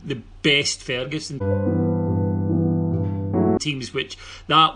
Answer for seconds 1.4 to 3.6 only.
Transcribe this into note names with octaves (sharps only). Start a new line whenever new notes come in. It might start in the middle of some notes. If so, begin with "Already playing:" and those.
Already playing: G2 B4
C5
E3 B3
B4
G2
E3 B3
G2
F#3 A3 E4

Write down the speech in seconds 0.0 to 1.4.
the best Ferguson